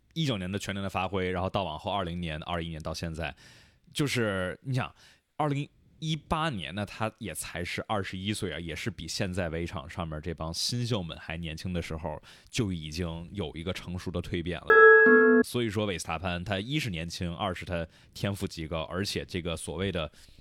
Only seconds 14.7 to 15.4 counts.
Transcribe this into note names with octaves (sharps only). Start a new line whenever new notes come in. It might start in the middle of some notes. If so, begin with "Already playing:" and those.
Already playing: A4 E6 G#6
B3